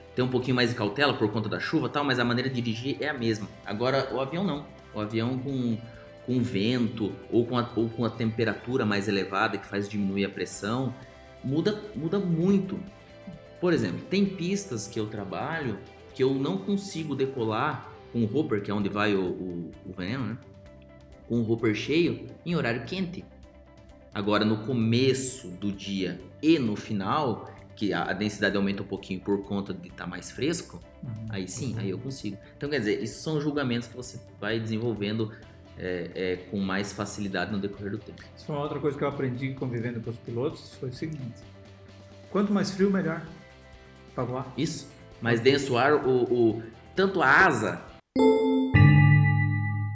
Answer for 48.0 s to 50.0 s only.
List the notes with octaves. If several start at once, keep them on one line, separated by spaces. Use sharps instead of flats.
C4 A4
G#2 D3 B6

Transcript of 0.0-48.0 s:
ter um pouquinho mais de cautela por conta da chuva tal, mas a maneira de dirigir é a mesma. Agora, o avião não. O avião com, com vento ou com, a, ou com a temperatura mais elevada que faz diminuir a pressão, muda, muda muito. Por exemplo, tem pistas que eu trabalho que eu não consigo decolar com o hopper, que é onde vai o, o, o veneno, né? Com o hopper cheio em horário quente. Agora, no começo do dia e no final, que a, densidade aumenta um pouquinho por conta de estar mais fresco, Uhum. aí sim, aí eu consigo. Então, quer dizer, isso são julgamentos que você vai desenvolvendo é, é, com mais facilidade no decorrer do tempo. Isso foi uma outra coisa que eu aprendi convivendo com os pilotos, foi o seguinte. Quanto mais frio, melhor para voar. Isso. Mais denso o ar, o, o- tanto a asa,